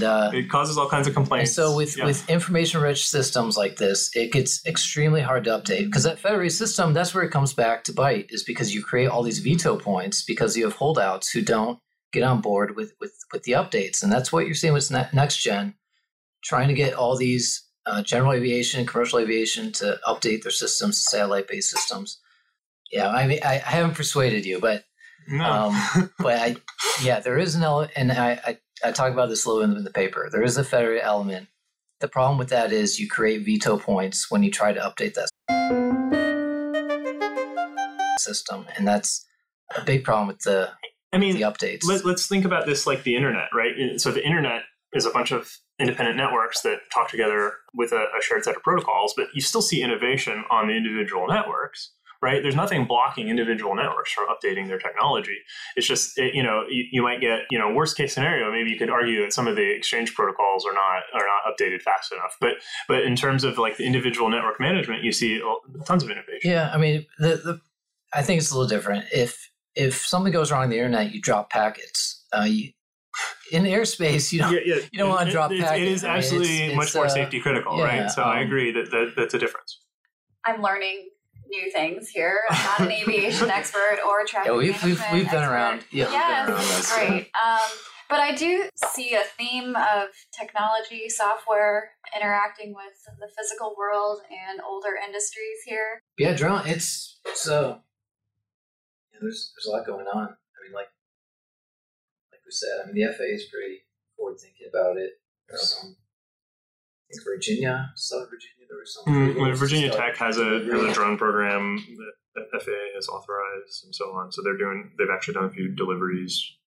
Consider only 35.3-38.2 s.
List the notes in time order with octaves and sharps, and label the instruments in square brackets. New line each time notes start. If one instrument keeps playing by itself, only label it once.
[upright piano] C4 [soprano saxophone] F5
[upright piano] B3
C4
[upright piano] D4 [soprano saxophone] D#5
[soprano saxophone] D#5
D5
C5
G#4
C5
F5
G5
G5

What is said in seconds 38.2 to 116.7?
system, and that's a big problem with the I mean the updates. Let, let's think about this like the internet, right? So the internet is a bunch of independent networks that talk together with a, a, shared set of protocols, but you still see innovation on the individual networks, right? There's nothing blocking individual networks from updating their technology. It's just, it, you know, you, you, might get, you know, worst case scenario, maybe you could argue that some of the exchange protocols are not are not updated fast enough. But but in terms of like the individual network management, you see tons of innovation. Yeah, I mean, the, the I think it's a little different. If if something goes wrong on the internet, you drop packets. Uh, you, in airspace, you don't, yeah, yeah. you don't want to drop it, packets. It is absolutely it's, much more uh, safety critical, yeah, right? So um, I agree that, that that's a difference. I'm learning new things here. I'm not an aviation expert or a traffic yeah, we've, we've, we've been around. Yeah, yes, great. Um, but I do see a theme of technology, software interacting with the physical world and older industries here. Yeah, drone. It's so. Yeah, there's there's a lot going on. I mean, like said. I mean, the FAA is pretty forward thinking about it. Um, I think Virginia, South Virginia, there was some. Mm, Virginia Tech has a, has a drone program that FAA has authorized and so on. So they're doing. They've actually done a few deliveries